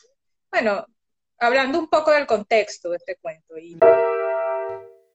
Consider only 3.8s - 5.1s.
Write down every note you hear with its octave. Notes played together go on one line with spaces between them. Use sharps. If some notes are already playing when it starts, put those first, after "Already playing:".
G4 A#4 E5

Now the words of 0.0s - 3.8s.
bueno, hablando un poco del contexto de este cuento y mm.